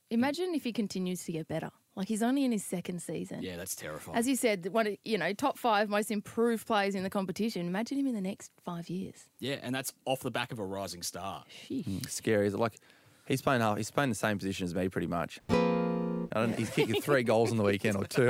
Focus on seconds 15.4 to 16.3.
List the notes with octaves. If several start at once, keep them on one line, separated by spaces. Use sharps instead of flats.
F3 A#3 C4 G#4 B4